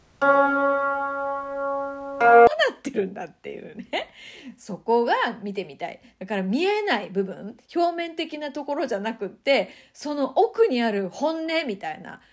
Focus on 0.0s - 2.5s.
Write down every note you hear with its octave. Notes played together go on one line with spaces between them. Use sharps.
C#4
A#3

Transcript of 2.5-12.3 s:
なってるんだっていうね。そこが見てみたい。だから見えない部分、表面的なところじゃなくって、その奥にある本音みたいな。